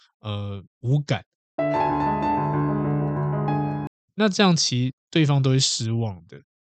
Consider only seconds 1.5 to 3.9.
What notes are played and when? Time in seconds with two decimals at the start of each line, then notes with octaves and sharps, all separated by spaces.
1.58 D3 E5
1.74 D2 A5
1.80 G#5
1.90 D2
2.00 A5
2.06 G#3
2.22 D3 A5
2.37 D2
2.53 D2
2.69 G#3
2.84 D3
3.00 D2
3.16 D2
3.33 G#3
3.48 D3 G#5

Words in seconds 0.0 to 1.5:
呃，无感，